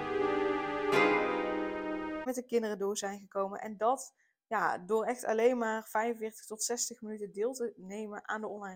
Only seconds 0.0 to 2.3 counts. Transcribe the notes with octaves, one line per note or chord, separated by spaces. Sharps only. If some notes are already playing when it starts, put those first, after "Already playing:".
Already playing: G#2 D#3 B3 G4 G#4
D4
G3 C4 D#4 F4 G#4 B4
D#4